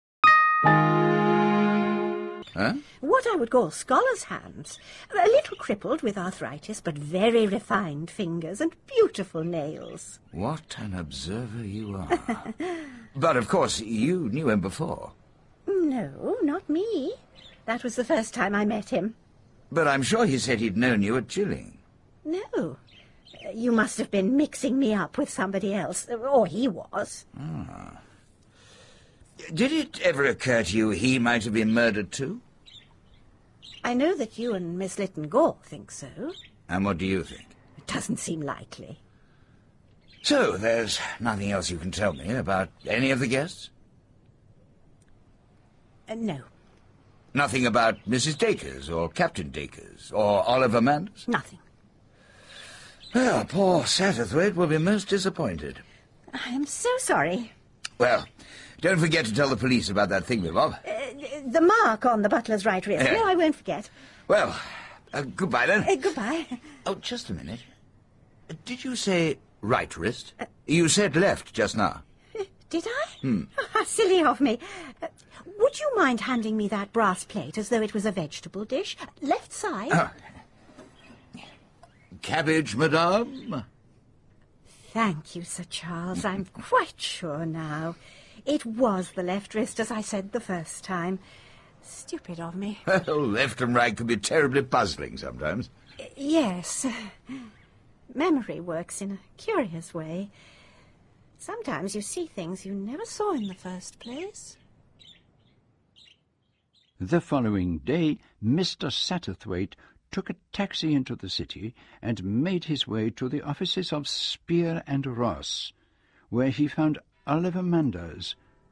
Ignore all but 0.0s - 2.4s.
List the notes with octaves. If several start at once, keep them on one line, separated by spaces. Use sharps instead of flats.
D#6 A#6
D#3 G#3 F4 G#5 A6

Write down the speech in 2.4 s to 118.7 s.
Huh? What I would call scholar's hands. A little crippled with arthritis, but very refined fingers and beautiful nails. What an observer you are. but of course, you knew him before. No, not me. That was the first time I met him. But I'm sure he said he'd known you at Gilling. No. You must have been mixing me up with somebody else, or he was. Ah. Did it ever occur to you he might have been murdered too? I know that you and Miss Lytton Gore think so. And what do you think? It doesn't seem likely. So, there's nothing else you can tell me about any of the guests? Uh, no, Nothing about Mrs. Dacres or Captain Dacres or Oliver Manders? nothing. Well, poor Satterthwaite will be most disappointed. I am so sorry. Well, don't forget to tell the police about that thing, Bob. Uh, the mark on the butler's right wrist. Yeah. No, I won't forget. Well, uh, goodbye then. Uh, goodbye. Oh, just a minute. Uh, Did you say right wrist? You said left just now. Did I? Hmm. How silly of me. Uh, would you mind handing me that brass plate as though it was a vegetable dish? Left side? Ah. Cabbage, madame? Thank you, Sir Charles. I'm quite sure now. It was the left wrist, as I said the first time. Stupid of me. Well, left and right can be terribly puzzling sometimes. Yes. Memory works in a curious way. Sometimes you see things you never saw in the first place. The following day, Mr. Satterthwaite took a taxi into the city and made his way to the offices of Spear and Ross, where he found Oliver Manders,